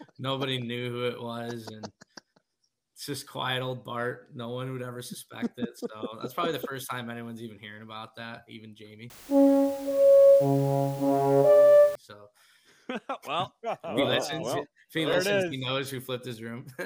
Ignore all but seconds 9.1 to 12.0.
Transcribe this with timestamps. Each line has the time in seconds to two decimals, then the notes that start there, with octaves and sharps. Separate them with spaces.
9.30 C#4
9.86 C#5
10.41 C#3
10.99 C#3
11.44 D5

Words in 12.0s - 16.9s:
So well, if he Well, listens, well, if he listens, he knows who flipped his room.